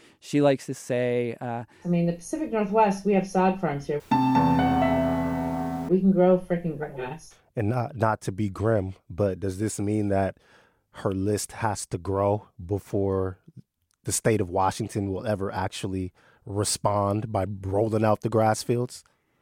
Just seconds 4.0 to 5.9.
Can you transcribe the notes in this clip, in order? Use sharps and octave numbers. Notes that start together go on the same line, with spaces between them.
C3 A5
E2 A5
E1 F#5
E5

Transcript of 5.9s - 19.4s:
We can grow freaking grass and not not to be grim, but does this mean that her list has to grow before the state of Washington will ever actually respond by rolling out the grass fields?